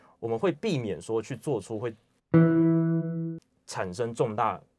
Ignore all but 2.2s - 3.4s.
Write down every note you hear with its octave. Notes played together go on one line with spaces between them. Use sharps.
E3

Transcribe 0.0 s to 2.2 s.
我们会避免说去做出会